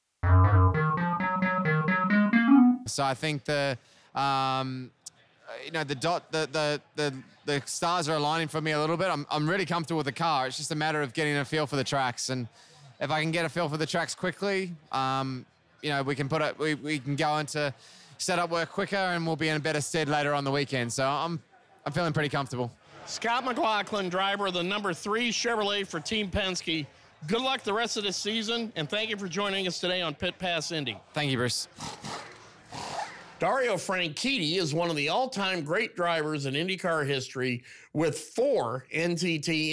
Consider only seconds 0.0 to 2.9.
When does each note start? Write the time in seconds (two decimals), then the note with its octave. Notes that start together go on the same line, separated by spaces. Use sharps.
0.23 F2
0.29 F#2
0.44 G#2
0.52 F#2
0.74 D#3
0.97 F3
1.20 F#3
1.42 F#3
1.65 D#3
1.88 F#3
2.10 G#3
2.33 A#3
2.48 C#4
2.55 B3